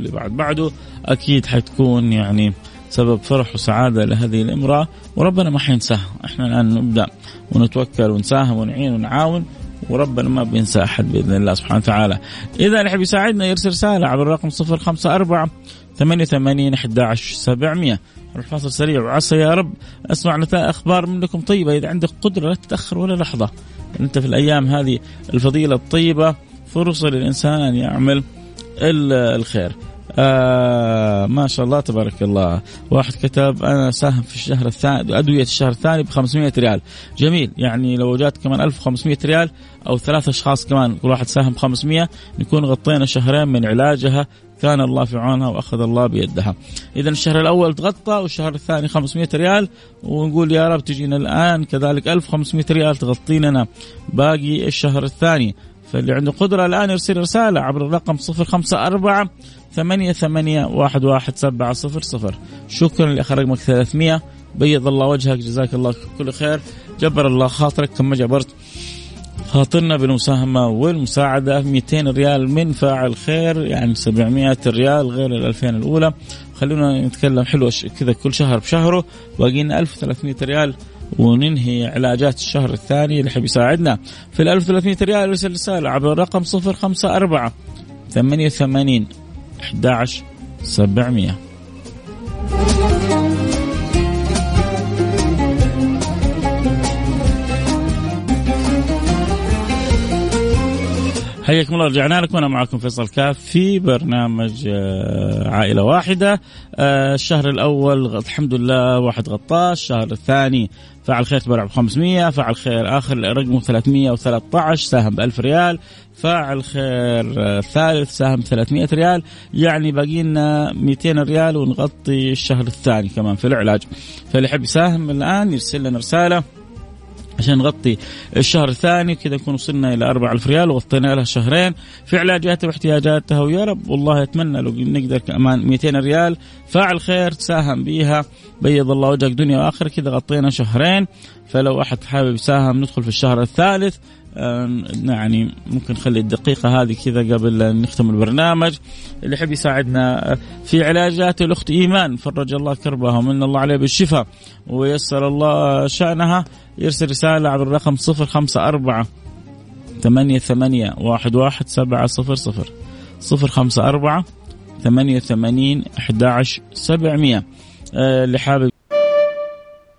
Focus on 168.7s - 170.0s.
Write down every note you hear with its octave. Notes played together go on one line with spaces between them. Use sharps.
D5